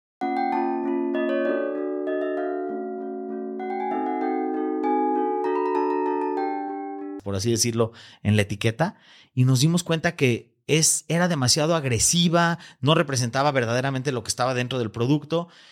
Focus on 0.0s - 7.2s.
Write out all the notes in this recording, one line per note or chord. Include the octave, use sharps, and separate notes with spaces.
A#3 C#4 F4 F#5
G5
A#3 C#4 F4 A5
A#3 C#4 F4
A#3 C#4 F4 D#5
C#5
D4 F#4 A4 D5
D4 F#4 A4
D4 F#4 A4 D#5
E5
D4 F#4 A4 F5
A3 C#4 F#4
A3 C#4 F#4
A3 C#4 F#4
A3 C#4 F#4 F#5
G5
G#5
C4 D#4 F#4 A4 E5
F#5
C4 D#4 F#4 A4 G5
C4 D#4 F#4 A4
C4 D#4 F#4 A4 G#5
D4 F#4 A4
D4 F#4 A4 A#5
B5
A#5
D4 F#4 A4 A5
A#5
D4 F#4 A4 A5
A5
D4 G4 G5
D4 G4
D4 G4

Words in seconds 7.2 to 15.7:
por así decirlo, en la etiqueta. Y nos dimos cuenta que es, era demasiado agresiva, no representaba verdaderamente lo que estaba dentro del producto.